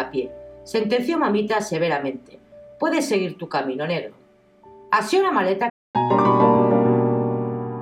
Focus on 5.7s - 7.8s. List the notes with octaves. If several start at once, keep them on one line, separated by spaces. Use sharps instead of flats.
B2 G#5 A#5
G3 A#3 D4 A#5 C6
D6
B2 B5 C#6
G3 A#3 D4 A5 B5
B2
G3 A#3 D4
B2